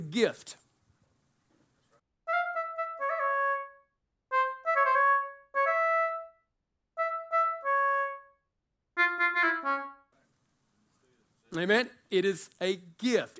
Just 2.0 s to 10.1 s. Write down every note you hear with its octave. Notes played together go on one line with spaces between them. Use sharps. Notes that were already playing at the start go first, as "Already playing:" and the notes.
E5
F5
E5
E5
C#5
E5
C#5
C5
E5
C#5
C5
C#5
C#5
E5
E5
E5
C#5
F4
F4
F4
E4
C#4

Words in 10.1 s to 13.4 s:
Amen. It is a gift.